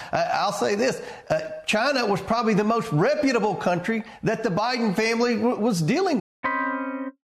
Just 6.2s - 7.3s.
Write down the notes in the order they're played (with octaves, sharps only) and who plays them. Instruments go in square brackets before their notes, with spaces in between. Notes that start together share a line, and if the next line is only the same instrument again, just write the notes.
[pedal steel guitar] C4 C#4 C5 D#5 B5